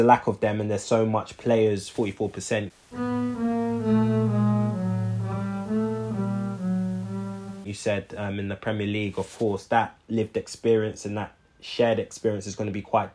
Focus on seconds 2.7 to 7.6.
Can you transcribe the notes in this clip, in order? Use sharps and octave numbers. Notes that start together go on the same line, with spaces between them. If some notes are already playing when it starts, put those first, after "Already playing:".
A2 B3
A#3
A#2 A3
G#3
A2 F#3
G3
A#2 A3
G3
A2 F#3
G3